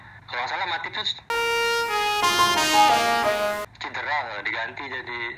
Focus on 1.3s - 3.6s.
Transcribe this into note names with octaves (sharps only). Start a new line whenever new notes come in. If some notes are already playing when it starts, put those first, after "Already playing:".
Already playing: A#4 A#5
G#4
F4 C6
C6
D#4 A#5
G#5
A#3 F5
G#3 D#5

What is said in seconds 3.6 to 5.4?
cedera diganti jadi